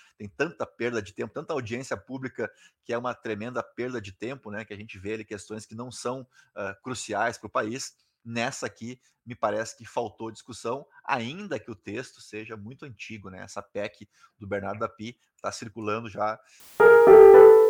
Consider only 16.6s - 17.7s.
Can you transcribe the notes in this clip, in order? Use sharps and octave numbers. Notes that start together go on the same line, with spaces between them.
G#4 A#4
G4 A4
A4 B4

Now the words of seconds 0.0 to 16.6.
Tem tanta perda de tempo, tanta audiência pública que é uma tremenda perda de tempo, né? Que a gente vê ali questões que não são uh, cruciais para o país Nessa aqui, me parece que faltou discussão, ainda que o texto seja muito antigo, né? Essa PEC do Bernardo Api está circulando já